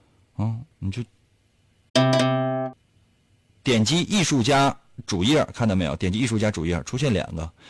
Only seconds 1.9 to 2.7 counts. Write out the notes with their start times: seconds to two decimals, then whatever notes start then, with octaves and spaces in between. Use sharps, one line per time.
1.95 C3 E4
2.13 E4
2.19 C3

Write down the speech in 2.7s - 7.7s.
点击艺术家主页，看到没有？点击艺术家主页，出现两个，